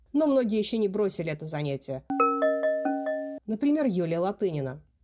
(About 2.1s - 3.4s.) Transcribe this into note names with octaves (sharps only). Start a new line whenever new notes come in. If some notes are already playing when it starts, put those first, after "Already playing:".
Already playing: C#4
A#4
D#5
D#5
C#4
D#5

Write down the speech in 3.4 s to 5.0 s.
Например, Юлия Латынина.